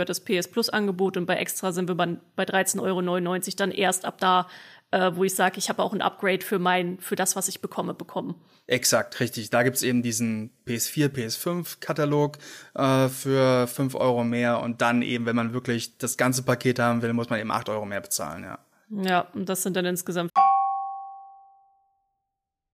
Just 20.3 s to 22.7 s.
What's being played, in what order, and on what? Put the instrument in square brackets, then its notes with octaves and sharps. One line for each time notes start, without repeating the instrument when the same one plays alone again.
[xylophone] F#5 G5 C#6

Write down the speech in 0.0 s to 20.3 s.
das PS Plus Angebot und bei Extra sind wir bei, bei 13,99 Euro dann erst ab da, äh, wo ich sage, ich habe auch ein Upgrade für mein, für das, was ich bekomme, bekommen. Exakt, richtig. Da gibt's eben diesen PS4, PS5-Katalog äh, für 5 Euro mehr und dann eben, wenn man wirklich das ganze Paket haben will, muss man eben 8 Euro mehr bezahlen, ja. Ja, und das sind dann insgesamt